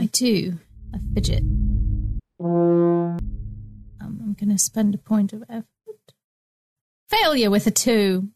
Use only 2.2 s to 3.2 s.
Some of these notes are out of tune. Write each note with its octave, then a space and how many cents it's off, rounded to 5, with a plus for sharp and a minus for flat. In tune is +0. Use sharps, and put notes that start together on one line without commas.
F3 -30